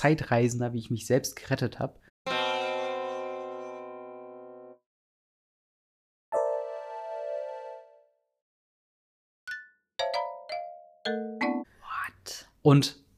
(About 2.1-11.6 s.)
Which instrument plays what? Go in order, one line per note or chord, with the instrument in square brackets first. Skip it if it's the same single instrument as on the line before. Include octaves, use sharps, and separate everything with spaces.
[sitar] B2 C4
[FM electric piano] A#4 C5 D5 E5 A5
[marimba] F#6 A6
C5 C#5 E5 F5 A5
D5 F5 A#5 B5
D#5 F5
A3 A4 A#4 D#5
B3 C4 D4 E4 D5 F#5